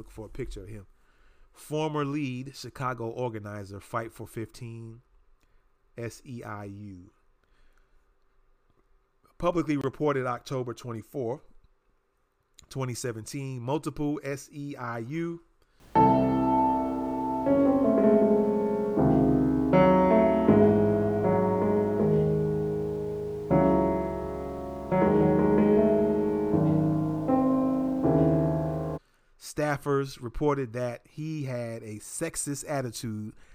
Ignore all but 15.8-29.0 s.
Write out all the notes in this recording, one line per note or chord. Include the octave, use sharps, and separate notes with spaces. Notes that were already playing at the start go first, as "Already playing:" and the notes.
C2 C3 E3 A4
F#1 F#2 C#3 C#4
C4
A3
G#3
A3
G#3
C#2 C3 D#3
F#3
A3
A1 G#2 E3 G#3
F#3
G#3
D#2 D#3 G#3
C#2 C#3 E3 F#3
F#3
D#2 D#3 G#3
F#3
G#3
G#3
A3
G#1 F#2 D#3
C4
D#2 C#3 E3